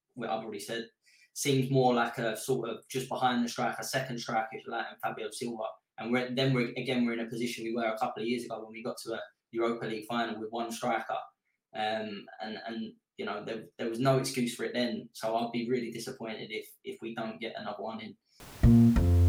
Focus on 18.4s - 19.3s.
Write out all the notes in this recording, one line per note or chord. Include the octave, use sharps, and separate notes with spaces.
A#2
F2